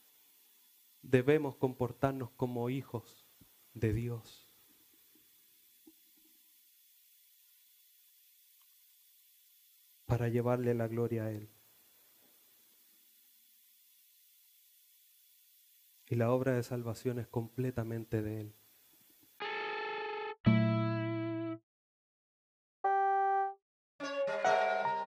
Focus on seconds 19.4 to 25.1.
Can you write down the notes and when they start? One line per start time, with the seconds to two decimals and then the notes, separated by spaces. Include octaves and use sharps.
19.42 G#4 A4
20.46 A#2 F#3 A3 E4
22.84 G4
24.00 C#4 C#5
24.27 G3
24.45 G3 C4 A#4 E5 F#5
24.85 A#5